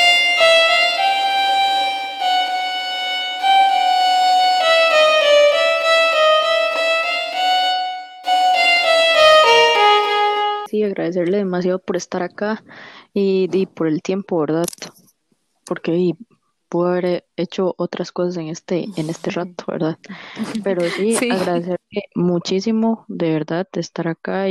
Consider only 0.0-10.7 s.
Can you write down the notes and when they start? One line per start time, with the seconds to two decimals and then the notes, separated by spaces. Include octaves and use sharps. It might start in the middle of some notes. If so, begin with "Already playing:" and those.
Already playing: F5
0.39 E5
0.70 F5
1.00 G5
2.21 F#5
2.51 F#5
3.41 G5
3.71 F#5
4.62 E5
4.93 D#5
5.23 D5
5.54 E5
5.84 E5
6.14 D#5
6.44 E5
6.75 E5
7.05 F5
7.35 F#5
8.26 F#5
8.56 F5
8.85 E5
9.16 D#5
9.46 A#4
9.77 G#4
10.07 G#4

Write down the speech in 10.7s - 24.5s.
sí, agradecerle demasiado por estar acá y, di, por el tiempo, ¿verdad? Porque di, pudo haber hecho otras cosas en este, en este rato, ¿verdad? Pero sí, sí. agradecerle muchísimo, de verdad, de estar acá